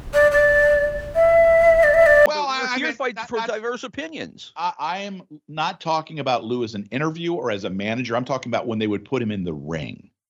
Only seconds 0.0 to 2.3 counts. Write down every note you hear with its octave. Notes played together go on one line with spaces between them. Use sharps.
D5
D5
E5
D5
E5
D5